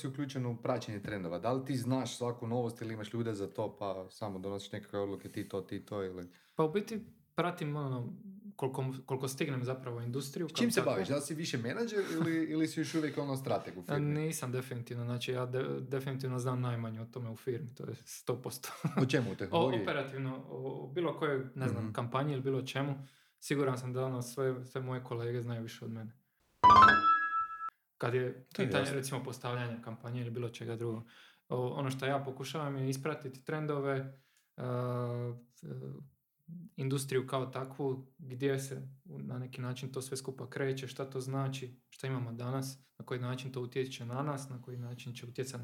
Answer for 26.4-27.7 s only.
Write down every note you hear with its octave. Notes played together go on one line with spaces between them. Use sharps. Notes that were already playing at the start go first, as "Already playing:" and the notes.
B5
D6
C6
E6
G#6